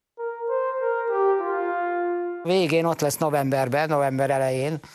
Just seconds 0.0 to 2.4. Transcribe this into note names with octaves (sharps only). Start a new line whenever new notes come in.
A#4
C5
A#4
G4
F4